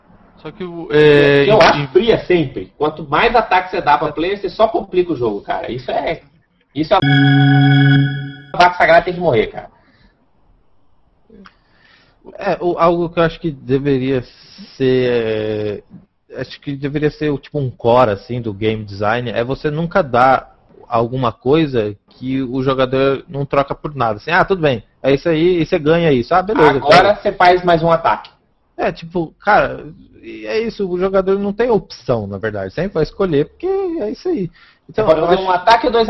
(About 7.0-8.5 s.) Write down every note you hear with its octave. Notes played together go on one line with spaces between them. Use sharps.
C#3 F#5 G#6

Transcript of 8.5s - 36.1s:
vaca sagrada tem que morrer, cara. É, o, algo que eu acho que deveria ser. É, acho que deveria ser tipo um core assim do game design é você nunca dar alguma coisa que o jogador não troca por nada. Assim, ah, tudo bem, é isso aí e você ganha isso. Ah, beleza. Agora você faz mais um ataque. É, tipo, cara, é isso, o jogador não tem opção, na verdade. Sempre vai escolher, porque é isso aí. Então, você pode fazer acho... um ataque ou dois